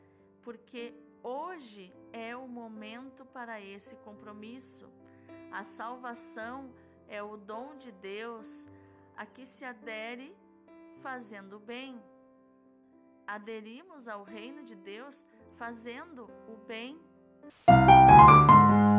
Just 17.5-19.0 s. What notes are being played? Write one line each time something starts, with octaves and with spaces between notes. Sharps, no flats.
C2 F5
G3 G5
D2 G#5
C6
D3 D6
G#2 C6
G#3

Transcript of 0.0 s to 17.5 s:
porque hoje é o momento para esse compromisso. A salvação é o dom de Deus a que se adere fazendo bem. Aderimos ao reino de Deus fazendo o bem